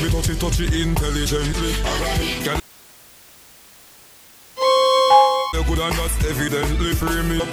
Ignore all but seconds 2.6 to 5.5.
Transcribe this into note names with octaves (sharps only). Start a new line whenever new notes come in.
C5 C6 C#6
G#5